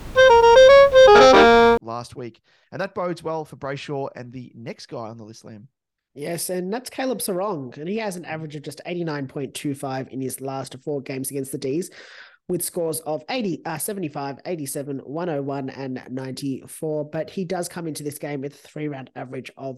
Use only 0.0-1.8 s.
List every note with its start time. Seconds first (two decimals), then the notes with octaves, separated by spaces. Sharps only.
0.17 C5
0.30 A#4
0.43 A#4
0.56 C5
0.69 C#5
0.94 C5
1.07 G#4
1.15 A#3
1.20 C4
1.33 D#3 G3 A#3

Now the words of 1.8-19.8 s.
last week. And that bodes well for Brayshaw and the next guy on the list, Liam. yes, and that's Caleb Serong, and he has an average of just eighty nine point two five in his last four games against the D's, with scores of 80, uh, 75, 87, 101, and 94. But he does come into this game with a three round average of